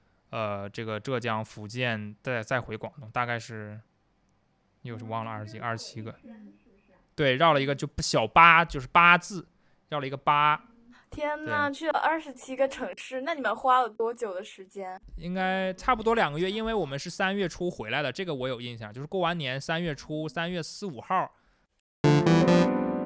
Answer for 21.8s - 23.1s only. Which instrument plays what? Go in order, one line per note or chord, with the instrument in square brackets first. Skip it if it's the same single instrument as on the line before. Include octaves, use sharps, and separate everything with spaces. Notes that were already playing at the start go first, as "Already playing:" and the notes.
[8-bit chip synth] D3 [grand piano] F3 A3
[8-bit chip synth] E3 [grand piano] G3 B3
[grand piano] C4
[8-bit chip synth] F3 [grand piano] B3 D4